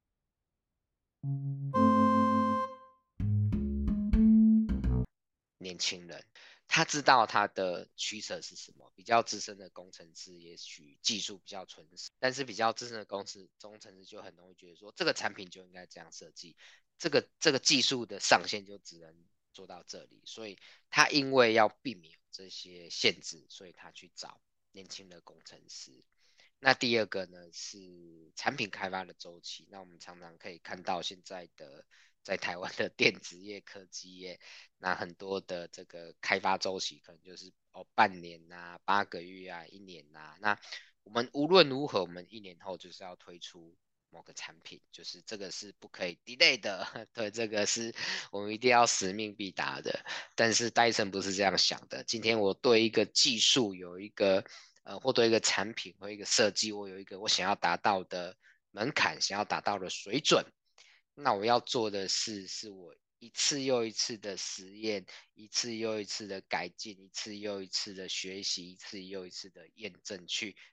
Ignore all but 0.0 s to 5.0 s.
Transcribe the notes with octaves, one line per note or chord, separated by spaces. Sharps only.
C#3
G2 A3 C4 C5
G#2
C#2
G#3
A3
C2
B1